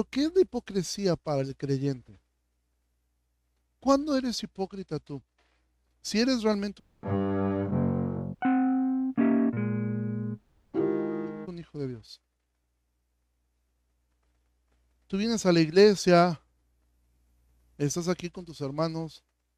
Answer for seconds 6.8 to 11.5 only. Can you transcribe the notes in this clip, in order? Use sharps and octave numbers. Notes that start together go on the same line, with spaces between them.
G2
F#1
C4 F#5
A#3 C#4 D#4 F#4 G4 E5
A#2 G#3
D#3 G#3 E4 F4 G4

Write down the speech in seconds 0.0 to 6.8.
¿qué es la hipocresía para el creyente? ¿Cuándo eres hipócrita tú? Si eres realmente